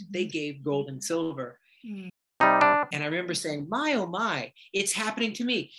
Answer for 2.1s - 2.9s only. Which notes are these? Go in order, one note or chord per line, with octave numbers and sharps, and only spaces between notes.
C3 G3 D#4
D4